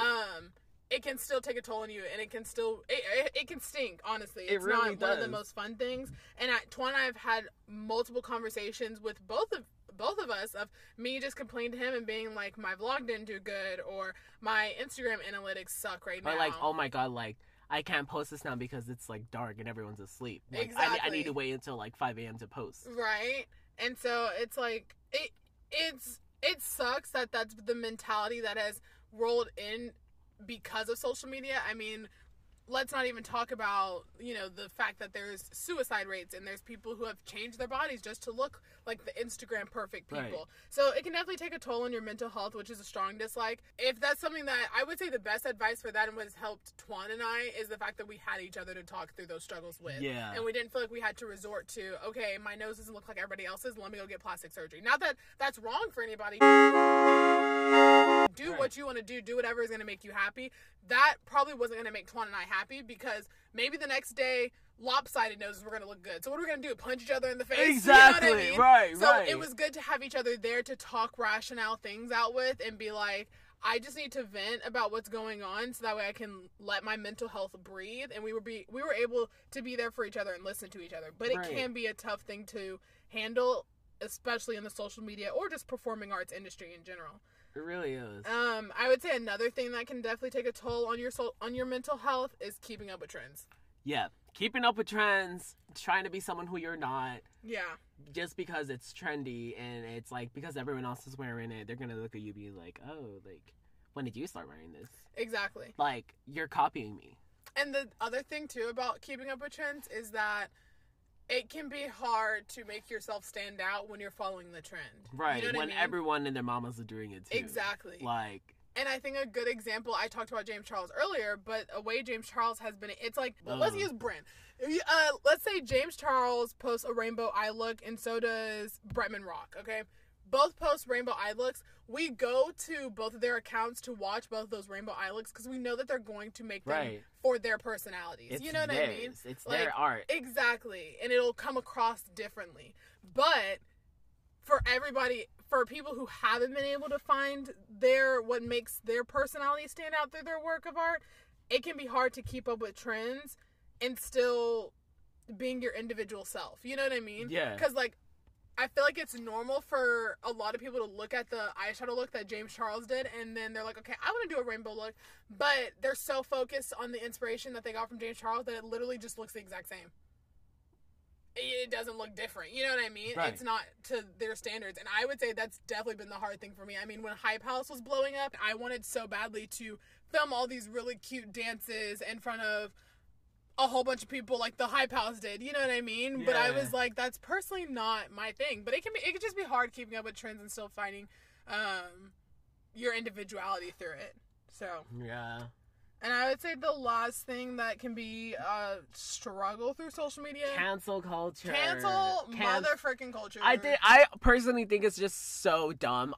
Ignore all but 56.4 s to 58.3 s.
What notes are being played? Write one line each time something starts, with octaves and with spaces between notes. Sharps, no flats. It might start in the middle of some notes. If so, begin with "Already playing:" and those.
Already playing: C#4 G#4 C#5
C#4 F4 G#4
C#5 F5
C#4 G#4
F5 A#5
C#4 F4 G#4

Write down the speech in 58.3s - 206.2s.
do Right. what you want to do do whatever is going to make you happy that probably wasn't going to make Twan and I happy because maybe the next day lopsided noses were going to look good so what are we going to do punch each other in the face You know I Exactly, mean? right, so right. it was good to have each other there to talk rationale things out with and be like I just need to vent about what's going on so that way I can let my mental health breathe and we were be we were able to be there for each other and listen to each other. But it Right. can be a tough thing to handle especially in the social media or just performing arts industry in general. It really is. Um I would say another thing that can definitely take a toll on your soul on your mental health is keeping up with trends. Yeah. Keeping up with trends, trying to be someone who you're not, Yeah. just because it's trendy and it's like because everyone else is wearing it, they're gonna look at you and be like, oh, like, when did you start wearing this? Exactly. Like, you're copying me. And the other thing too about keeping up with trends is that it can be hard to make yourself stand out when you're following the trend. Right. You know when I mean? everyone and their mamas are doing it too. Exactly. Like, And I think a good example, I talked about James Charles earlier, but a way James Charles has been, it's like, well, let's Oh. use brand. Uh, let's say James Charles posts a rainbow eye look, and so does Bretman Rock, okay? Both post rainbow eye looks. We go to both of their accounts to watch both of those rainbow eye looks because we know that they're going to make them Right. for their personalities. it's you know what. I mean? It's Like, their art. Exactly. And it'll come across differently. But for everybody, for people who haven't been able to find their what makes their personality stand out through their work of art, it can be hard to keep up with trends and still being your individual self. You know what I mean? Yeah. Cuz like I feel like it's normal for a lot of people to look at the eyeshadow look that James Charles did and then they're like, okay, I want to do a rainbow look. But they're so focused on the inspiration that they got from James Charles that it literally just looks the exact same. It doesn't look different. You know what I mean? Right. It's not to their standards. And I would say that's definitely been the hard thing for me. I mean, when Hype House was blowing up, I wanted so badly to film all these really cute dances in front of a whole bunch of people like the hype house did you know what i mean but i was like that's personally not my thing but it can be it can just be hard keeping up with trends and still finding um your individuality through it so yeah. And i would say the last thing that can be a struggle through social media Cancel culture. cancel Can- mother freaking culture I think I personally think it's just so dumb.